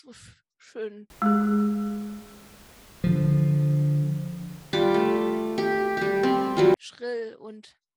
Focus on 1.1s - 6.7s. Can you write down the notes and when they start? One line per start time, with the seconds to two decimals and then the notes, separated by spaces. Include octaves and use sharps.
1.22 G#3 G#4
3.04 D3 F3
4.73 G3 F4 D6
4.94 A3
5.58 G4
5.97 G3 G4
6.23 C4
6.57 F#3 G3 F4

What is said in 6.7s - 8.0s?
schrill und